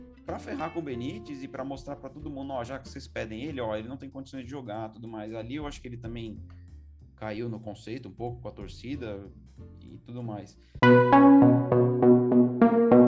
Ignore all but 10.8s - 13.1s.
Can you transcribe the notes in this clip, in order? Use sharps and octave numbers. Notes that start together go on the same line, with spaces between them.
B2 B4
C#4
B2
B2
B2
B2
A#3
B2